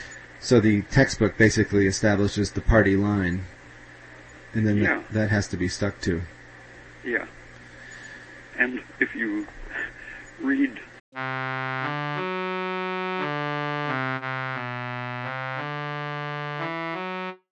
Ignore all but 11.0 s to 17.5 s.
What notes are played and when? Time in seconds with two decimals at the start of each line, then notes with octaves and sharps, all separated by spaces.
11.14 C3
11.82 D3
12.16 F#3
13.18 D3
13.87 C3
14.20 C3
14.55 B2
15.23 C3
15.57 D3
16.59 E3
16.94 F#3